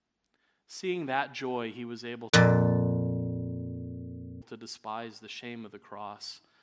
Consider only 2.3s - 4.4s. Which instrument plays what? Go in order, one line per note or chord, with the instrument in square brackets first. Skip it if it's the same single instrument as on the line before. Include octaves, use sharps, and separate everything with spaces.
[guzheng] F2 A#2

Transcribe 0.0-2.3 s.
Seeing that joy, he was able